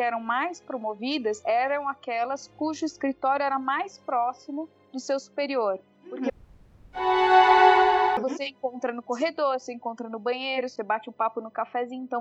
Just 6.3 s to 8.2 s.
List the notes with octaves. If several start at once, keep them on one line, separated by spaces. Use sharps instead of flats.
F#4 G#4 F#5 A5 B5